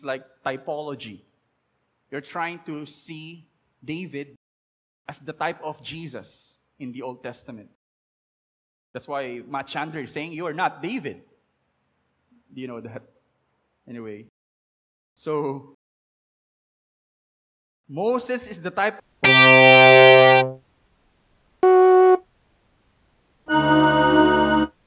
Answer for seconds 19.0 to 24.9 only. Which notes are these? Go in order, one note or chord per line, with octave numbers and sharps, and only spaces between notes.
C3 G4
F#4
D2 D#4 F#6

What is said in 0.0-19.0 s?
like typology. You're trying to see David as the type of Jesus in the Old Testament. That's why Matt Chandler is saying, You are not David. Do you know that? Anyway. So, Moses is the type